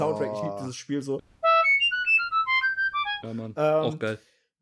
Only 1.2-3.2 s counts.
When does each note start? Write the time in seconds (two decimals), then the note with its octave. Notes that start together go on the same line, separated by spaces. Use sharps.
1.43 E5
1.64 C#7
1.80 F7
1.91 F#6
2.06 E7
2.19 F6
2.31 E6
2.46 C6
2.62 G6
2.76 G6
2.93 D6
3.05 G#5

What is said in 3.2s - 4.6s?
Ja, Mann. Ähm, auch geil.